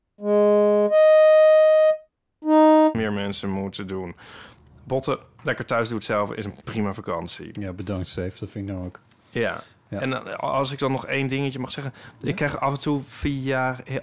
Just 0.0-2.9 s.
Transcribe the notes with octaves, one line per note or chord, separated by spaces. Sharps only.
G#3
D#5
D#4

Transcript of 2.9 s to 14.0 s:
meer mensen moeten doen. Botten, lekker thuis doet zelf is een prima vakantie. Ja, bedankt Steve. Dat vind ik nou ook. Ja. Ja. En dan, als ik dan nog één dingetje mag zeggen. Ik krijg af en toe via he-